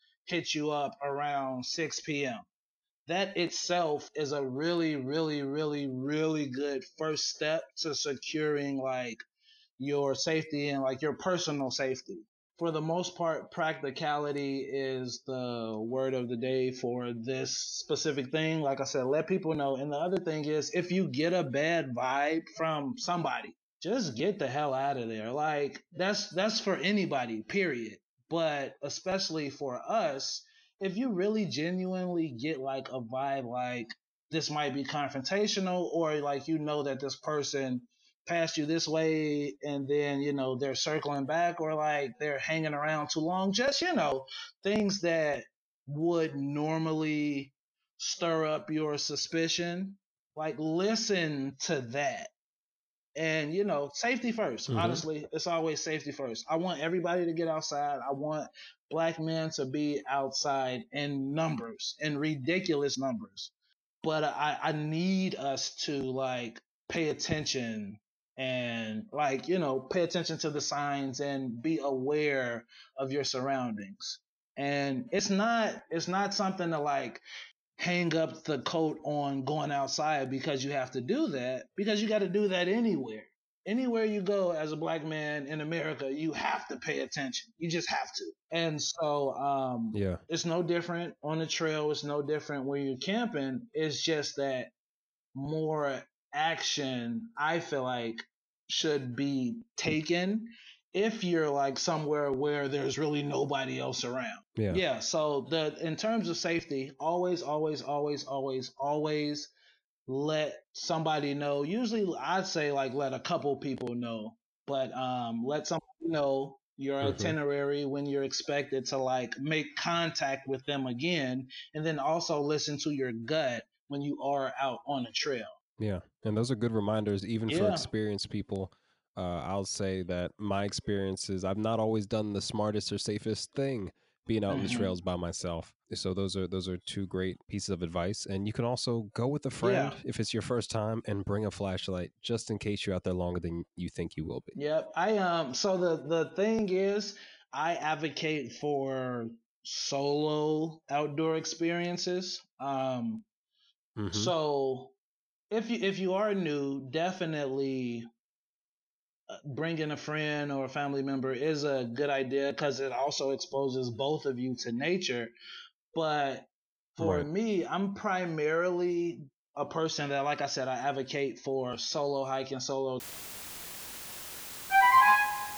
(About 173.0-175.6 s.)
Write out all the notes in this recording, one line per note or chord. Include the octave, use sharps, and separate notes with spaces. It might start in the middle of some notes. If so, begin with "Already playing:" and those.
G5
B5
C6
G#5